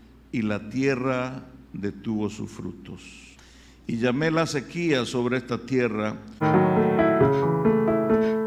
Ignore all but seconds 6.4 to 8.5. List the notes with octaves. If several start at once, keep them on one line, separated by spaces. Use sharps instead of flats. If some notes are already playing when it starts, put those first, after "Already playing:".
Already playing: A2 D#3
F#3
A3
E4
C#3
E3
A3
E4
A3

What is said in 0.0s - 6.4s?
y la tierra detuvo sus frutos. Y llamé la sequía sobre esta tierra